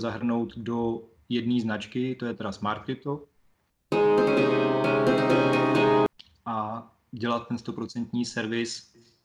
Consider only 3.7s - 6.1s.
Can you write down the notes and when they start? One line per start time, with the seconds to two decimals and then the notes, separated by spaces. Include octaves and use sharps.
3.92 G#3 D#4
4.18 C4
4.27 C#4
4.37 C3 D#4
4.84 G#3 C#4
5.07 C4
5.18 D#4
5.29 C3 C#4
5.53 D#4
5.75 G#3 D#4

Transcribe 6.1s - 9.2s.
a dělat ten stoprocentní servis